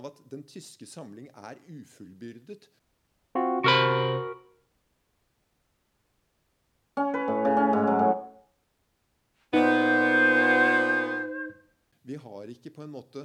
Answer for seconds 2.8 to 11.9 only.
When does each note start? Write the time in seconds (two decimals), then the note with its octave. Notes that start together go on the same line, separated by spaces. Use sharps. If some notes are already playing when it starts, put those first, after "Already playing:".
3.35 C4 F4 F#4
3.64 C3 F#4 A#4 C5 B5
6.97 C#4
7.14 B4
7.28 A2
7.45 C#3
7.57 C#4
7.73 G#2
7.87 F#3
7.99 A2
9.54 A#2 B3 D#4 C5